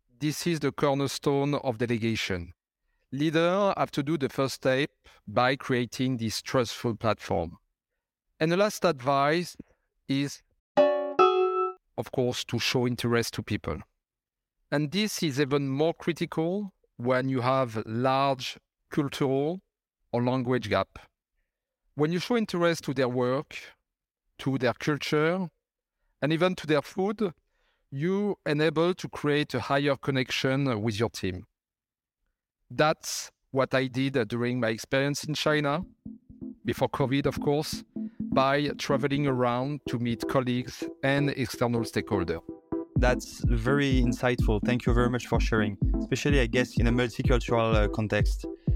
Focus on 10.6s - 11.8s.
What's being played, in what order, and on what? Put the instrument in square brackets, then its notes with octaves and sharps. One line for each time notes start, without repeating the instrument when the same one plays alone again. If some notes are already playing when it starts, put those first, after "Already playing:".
[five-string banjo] C#4 F#4 D5
[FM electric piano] F#4 E6 [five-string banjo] G#4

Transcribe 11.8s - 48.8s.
of course, to show interest to people. And this is even more critical when you have large cultural or language gap. When you show interest to their work, to their culture, and even to their food, you enable to create a higher connection with your team. That's what I did during my experience in China, before COVID, of course, by traveling around to meet colleagues and external stakeholders. That's very insightful. Thank you very much for sharing, especially, I guess, in a multicultural uh, context.